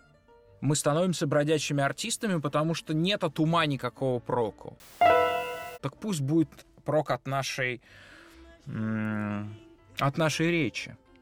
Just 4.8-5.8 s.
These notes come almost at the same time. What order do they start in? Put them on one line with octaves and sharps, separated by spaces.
F5 E5 B4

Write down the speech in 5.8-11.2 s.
Так пусть будет прок от нашей... от нашей речи.